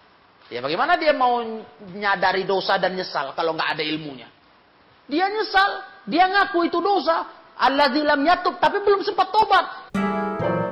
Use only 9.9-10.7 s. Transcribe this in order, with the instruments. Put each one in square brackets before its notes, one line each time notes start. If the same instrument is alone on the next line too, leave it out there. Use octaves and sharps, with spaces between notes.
[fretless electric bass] G3 [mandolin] A#3 E4 A4 [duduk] G#4
[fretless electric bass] A#2 E3 [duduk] F#3 [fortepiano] A#4 C5 D5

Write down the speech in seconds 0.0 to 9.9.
Ya bagaimana dia mau nyadari dosa dan nyesal kalau nggak ada ilmunya? Dia nyesal, dia ngaku itu dosa. Allah lam yatub, tapi belum sempat tobat.